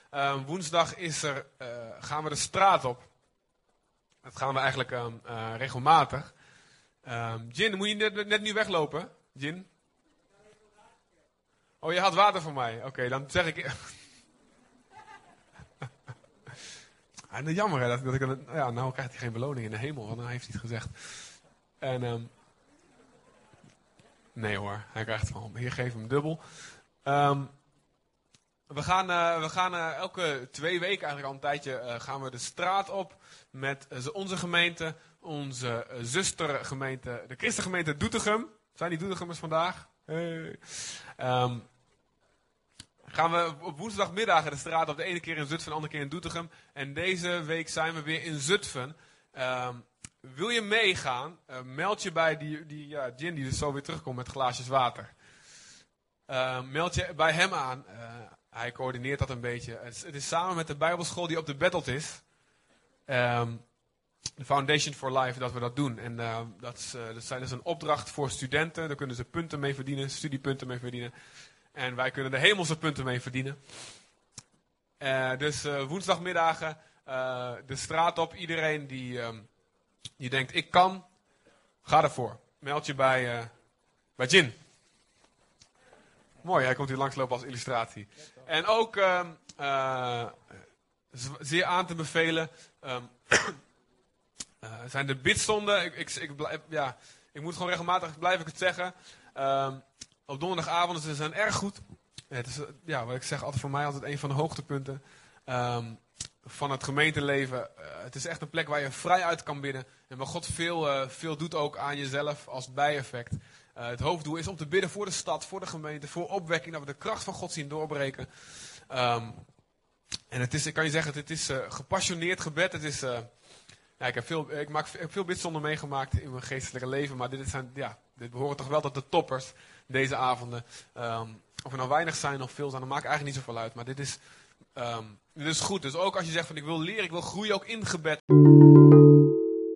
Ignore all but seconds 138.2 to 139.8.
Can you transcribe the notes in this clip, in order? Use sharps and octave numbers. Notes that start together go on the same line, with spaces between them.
D3 F#4
E4
E4
F#4
A4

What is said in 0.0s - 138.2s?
Um, woensdag is er, uh, gaan we de straat op. Dat gaan we eigenlijk uh, regelmatig. Um, Jin, moet je net, net nu weglopen? Jin? Oh, je had water voor mij. Oké, dan zeg ik. ah, nou, jammer dat, dat ik. Ja, nou krijgt hij geen beloning in de hemel, want dan heeft hij het gezegd. En. Um, nee hoor, hij krijgt van. Hier geef hem dubbel. Um, we gaan, uh, we gaan uh, elke twee weken eigenlijk al een tijdje uh, gaan we de straat op met onze gemeente, onze zustergemeente, de christengemeente Doetinchem. Zijn die Doetinchemmers vandaag? Hey. Um, gaan we op woensdagmiddag de straat op de ene keer in Zutphen, de andere keer in Doetinchem. En deze week zijn we weer in Zutphen. Um, wil je meegaan? meld je bij die, die ja, Jin die dus zo weer terugkomt met glaasjes water. meld je bij hem aan. Hij coördineert dat een beetje. Het is, samen met de Bijbelschool die op de Battled is. Um, de Foundation for Life, dat we dat doen. En uh, dat, is, uh, zijn, is een opdracht voor studenten. Daar kunnen ze punten mee verdienen, studiepunten mee verdienen. En wij kunnen de hemelse punten mee verdienen. Uh, dus woensdagmiddagen de straat op. Iedereen die, um, die denkt, ik kan, ga ervoor. Meld je bij, bij Jin. Mooi, hij komt hier langslopen als illustratie. En ook uh, zeer aan te bevelen um, uh, zijn de bidstonden. Ik, ik, ja, ik moet gewoon regelmatig, blijf ik het zeggen. Um, op donderdagavond ze zijn erg goed. Het is, ja, wat ik zeg, altijd voor mij altijd een van de hoogtepunten van het gemeenteleven. Uh, het is echt een plek waar je vrij uit kan bidden. En waar God veel, veel doet ook aan jezelf als bijeffect. Het hoofddoel is om te bidden voor de stad, voor de gemeente, voor opwekking, dat we de kracht van God zien doorbreken. Um, en het is, ik kan je zeggen, het is gepassioneerd gebed. Het is, ja, ik, heb veel, ik, maak, veel bidstonden meegemaakt in mijn geestelijke leven, maar dit, zijn, ja, dit behoren toch wel tot de toppers deze avonden. Um, of er nou weinig zijn of veel zijn, dat maakt eigenlijk niet zoveel uit. Maar dit is, um, dit is goed. Dus ook als je zegt van ik wil leren, ik wil groeien ook in gebed